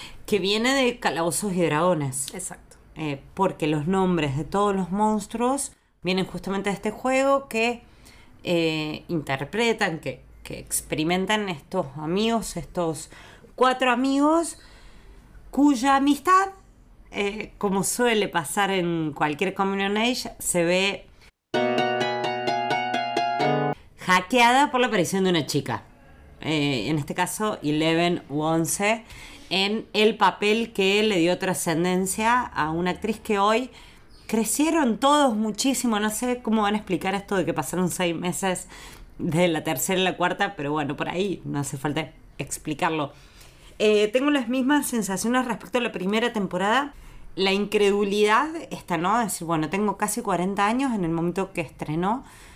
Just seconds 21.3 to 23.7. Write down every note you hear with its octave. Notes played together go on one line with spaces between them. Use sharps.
B2 A#3 F#5 A#5
F#5 A#5
G#5 B5
F#5 A#5
F5 G#5
F#5 A#5
F5 G#5
F5 G#5
D3 G#3 B3 F#5 A#5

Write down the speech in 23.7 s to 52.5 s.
hackeada por la aparición de una chica. Eh, en este caso, Eleven u 11, en el papel que le dio trascendencia a una actriz que hoy crecieron todos muchísimo. No sé cómo van a explicar esto de que pasaron seis meses de la tercera a la cuarta, pero bueno, por ahí no hace falta explicarlo. Eh, tengo las mismas sensaciones respecto a la primera temporada. La incredulidad está, ¿no? Es decir, bueno, tengo casi 40 años en el momento que estrenó.